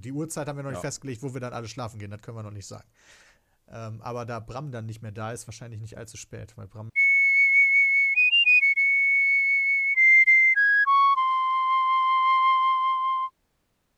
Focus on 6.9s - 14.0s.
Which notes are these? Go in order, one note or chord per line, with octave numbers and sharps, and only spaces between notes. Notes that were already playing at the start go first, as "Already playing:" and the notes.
C#7
D#7
F7
D#7
C#7
C#7
C7
C7
G#6
C#6
C6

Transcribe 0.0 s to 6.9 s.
Die Uhrzeit haben wir noch nicht Ja. festgelegt, wo wir dann alle schlafen gehen, das können wir noch nicht sagen. Ähm, aber da Bram dann nicht mehr da ist, wahrscheinlich nicht allzu spät, weil Bram